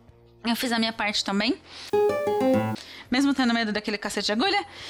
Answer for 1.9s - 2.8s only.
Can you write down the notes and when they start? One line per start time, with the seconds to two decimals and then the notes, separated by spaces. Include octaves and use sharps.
1.93 G#4
2.09 D5
2.27 G#4
2.40 C4
2.53 A2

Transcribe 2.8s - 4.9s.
mesmo tendo medo daquele cacete de agulha.